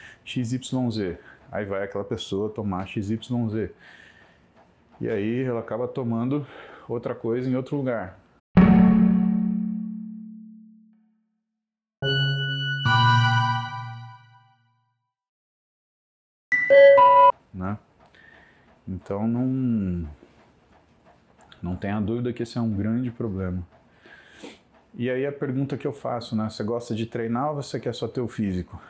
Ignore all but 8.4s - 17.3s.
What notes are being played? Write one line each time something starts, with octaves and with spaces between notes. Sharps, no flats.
F#3 A3
C#3 F#6
A#2 G5 B5 D6
B6
C#5
B5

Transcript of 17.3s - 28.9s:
né? Então não não tenha dúvida que esse é um grande problema. E aí a pergunta que eu faço, né? Você gosta de treinar ou você quer só ter o físico?